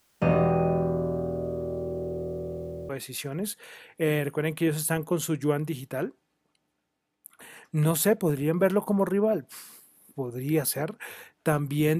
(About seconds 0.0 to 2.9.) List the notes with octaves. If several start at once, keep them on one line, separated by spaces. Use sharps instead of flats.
E1 B3 G4 D#5 D#7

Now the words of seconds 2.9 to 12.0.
de decisiones. Eh, recuerden que ellos están con su yuan digital. No sé podrían verlo como rival. Podría ser también